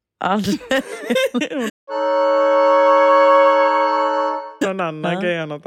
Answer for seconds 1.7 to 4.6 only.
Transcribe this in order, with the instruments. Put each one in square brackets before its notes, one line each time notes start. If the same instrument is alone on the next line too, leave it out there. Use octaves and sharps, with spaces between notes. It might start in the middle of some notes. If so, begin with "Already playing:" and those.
[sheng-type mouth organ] D#4 A4 F#6 [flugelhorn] C#5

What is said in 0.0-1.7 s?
All... och